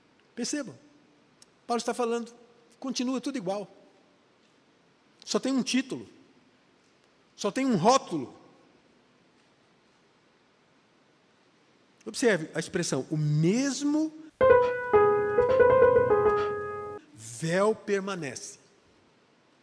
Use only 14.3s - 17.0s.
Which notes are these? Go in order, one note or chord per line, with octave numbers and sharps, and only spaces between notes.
C5
B4
G#4
B4
C5
B4
C5
B4
B4
G#4
G#4